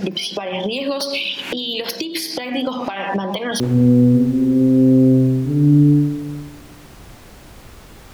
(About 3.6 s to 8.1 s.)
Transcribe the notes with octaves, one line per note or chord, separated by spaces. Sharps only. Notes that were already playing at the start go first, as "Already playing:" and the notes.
Already playing: B2
C3
D3